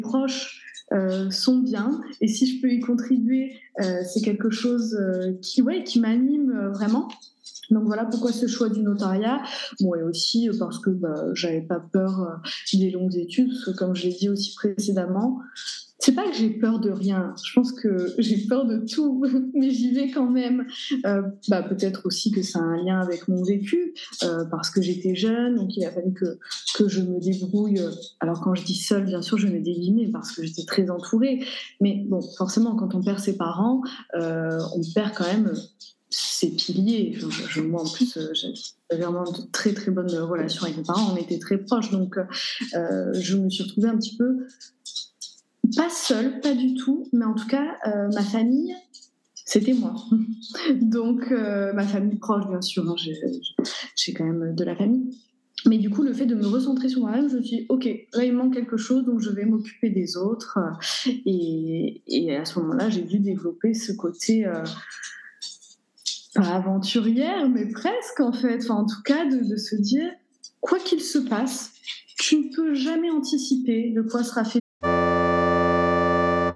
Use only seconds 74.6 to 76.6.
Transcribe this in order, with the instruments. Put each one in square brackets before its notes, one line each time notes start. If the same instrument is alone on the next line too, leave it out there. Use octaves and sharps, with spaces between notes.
[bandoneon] F2 D5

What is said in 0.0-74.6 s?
proches euh, sont bien et si je peux y contribuer, euh, c'est quelque chose euh, qui ouais qui m'anime vraiment. Donc voilà pourquoi ce choix du notariat. Bon et aussi parce que bah, j'avais pas peur des longues études, parce que comme je l'ai dit aussi précédemment, c'est pas que j'ai peur de rien. Je pense que j'ai peur de tout, mais j'y vais quand même. Euh, bah, peut-être aussi que ça a un lien avec mon vécu, euh, parce que j'étais jeune, donc il a fallu que, que je me débrouille. Alors quand je dis seule, bien sûr, je me guillemets parce que j'étais très entourée. Mais bon, forcément, quand on perd ses parents, euh, on perd quand même ses piliers. Moi, en plus, j'avais vraiment de très très bonnes relations avec mes parents. On était très proches, donc je me suis retrouvée un petit peu pas seule, pas du tout, mais en tout cas, euh, ma famille, c'était moi. Donc, euh, ma famille proche, bien sûr, hein, j'ai quand même de la famille. Mais du coup, le fait de me recentrer sur moi-même, je me suis dit, OK, là, il manque quelque chose, donc je vais m'occuper des autres. Et, à ce moment-là, j'ai dû développer ce côté, euh, pas aventurière, mais presque en fait. En tout cas, de, se dire, quoi qu'il se passe, tu ne peux jamais anticiper de quoi sera fait